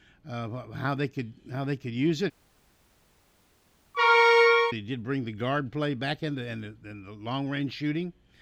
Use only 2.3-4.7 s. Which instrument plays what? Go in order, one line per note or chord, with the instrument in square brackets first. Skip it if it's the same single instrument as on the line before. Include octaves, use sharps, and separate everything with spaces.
[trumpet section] A#4 [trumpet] C#6